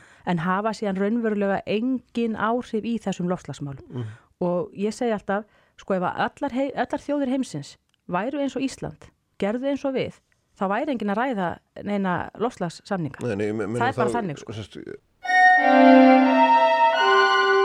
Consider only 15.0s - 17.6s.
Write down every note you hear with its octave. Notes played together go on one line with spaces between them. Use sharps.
F#5 A#6
C4 D4 F5 G5
E5 A#5
G4 C6 F#6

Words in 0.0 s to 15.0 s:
en hafa síðan raunverulega engin áhrif í þessum lofslagsmálum mm. og ég segi alltaf, sko ef allar, hei, allar þjóðir heimsins væru eins og Ísland gerðu eins og við þá væri engin að ræða neina lofslagssamninga. Nei, nei, það er bara þannig sko.